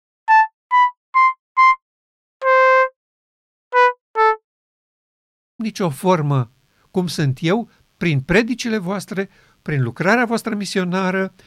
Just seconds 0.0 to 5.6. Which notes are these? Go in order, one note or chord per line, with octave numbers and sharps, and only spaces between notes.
A5
B5
C6
C6
C5
B4
A4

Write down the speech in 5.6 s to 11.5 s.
nicio formă cum sunt eu prin predicile voastre, prin lucrarea voastră misionară,